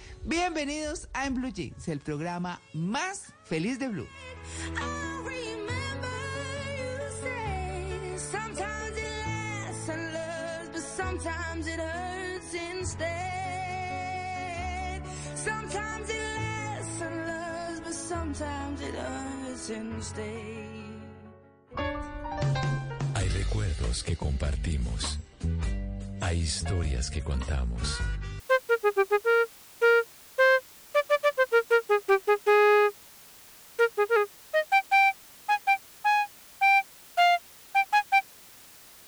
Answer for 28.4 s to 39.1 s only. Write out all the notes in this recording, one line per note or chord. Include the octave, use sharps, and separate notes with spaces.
C5
A#4
G#4
G4
G#4
A#4
A#4
C5
D5
D5
D5
C5
A#4
A#4
G#4
G4
G#4
G#4
A#4
G#4
A#4
G#4
D#5
G5
G5
G#5
G5
G#5
G5
F5
G5
G#5
G5